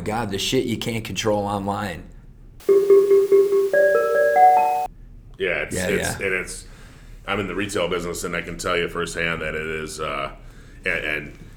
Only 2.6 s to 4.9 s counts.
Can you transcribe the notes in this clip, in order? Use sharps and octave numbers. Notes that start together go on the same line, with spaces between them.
G4
G4
G4
G4
G4
D5
A#4
D5
F#5
A5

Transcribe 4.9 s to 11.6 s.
Yeah, it's, Yeah, it's yeah. and it's. I'm in the retail business, and I can tell you firsthand that it is, uh, and, and